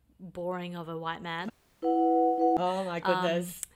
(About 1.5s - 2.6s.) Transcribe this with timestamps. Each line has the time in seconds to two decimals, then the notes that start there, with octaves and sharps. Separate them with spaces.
1.82 E4 B4 F#5
2.38 E4 B4 F#5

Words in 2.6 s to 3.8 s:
Oh my goodness.